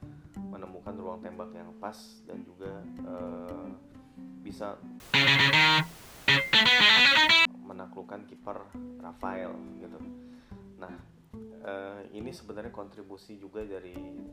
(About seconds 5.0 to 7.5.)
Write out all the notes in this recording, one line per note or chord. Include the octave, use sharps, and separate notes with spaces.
C#3
C#3
C#3
D#3
C#3
A3
B3
G#3
A3
B3
C#4
D#4
E4